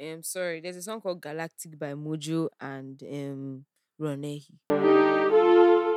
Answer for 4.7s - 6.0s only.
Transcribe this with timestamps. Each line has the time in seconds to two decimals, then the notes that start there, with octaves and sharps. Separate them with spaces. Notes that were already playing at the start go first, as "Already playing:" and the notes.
Already playing: D3 G3 D4
4.80 D#4 G4
5.32 F4 A4